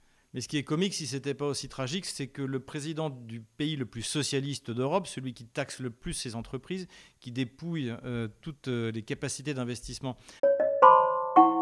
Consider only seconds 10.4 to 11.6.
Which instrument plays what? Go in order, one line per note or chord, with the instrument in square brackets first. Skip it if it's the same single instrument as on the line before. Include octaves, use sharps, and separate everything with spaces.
[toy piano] C#5
D#5
C5 A5 B5 C6 D6
E4 F#5 C#6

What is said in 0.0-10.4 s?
Mais ce qui est comique, si ce n'était pas aussi tragique, c'est que le président du pays le plus socialiste d'Europe, celui qui taxe le plus ses entreprises, qui dépouille euh, toutes euh, les capacités d'investissement